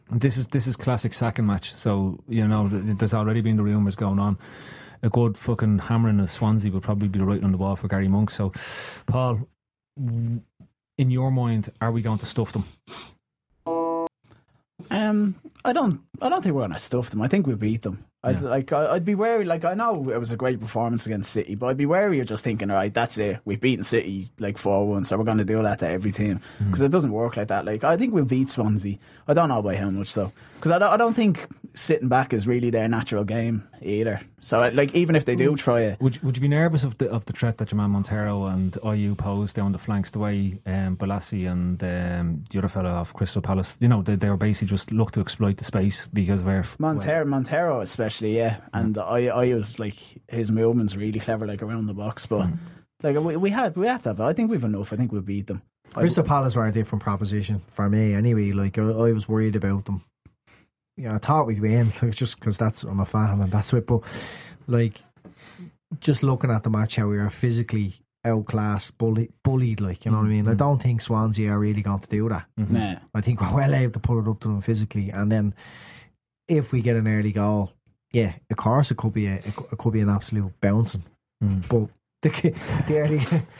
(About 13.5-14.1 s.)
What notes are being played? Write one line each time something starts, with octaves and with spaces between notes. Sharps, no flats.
E3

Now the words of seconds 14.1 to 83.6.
Um, I don't. I don't think we're going to stuff them. I think we beat them. I'd Yeah. like. I'd be wary. Like I know it was a great performance against City, but I'd be wary of just thinking, all right, that's it. We've beaten City like four one, so we're going to do that to every team because it doesn't work like that. Like I think we'll beat Swansea. I don't know by how much though, because I don't, I don't think sitting back is really their natural game either. So like even if they do try it, Would you- would you be nervous of the of the threat that Jamal Montero and Ayew pose down the flanks, the way um, Bolasie and um, the other fellow off Crystal Palace, you know, they, they were basically just look to exploit the space because we're Montero, Montero especially, yeah. And I, I was like his movements really clever, like around the box. But like we, we have, we have to have. I think we've enough. I think we'll beat them. Crystal Palace were a different proposition for me anyway. Like I, I was worried about them. Yeah, I thought we'd win like, just because that's I'm a fan and that's it. But like, just looking at the match, how we were physically outclassed, bullied, bullied. Like you know what I mean. I mm-hmm. don't think Swansea are really going to do that. Mm-hmm. Nah. I think we're well able to pull it up to them physically, and then if we get an early goal, yeah, of course it could be a it could- it could be an absolute bouncing. Mm. But the the early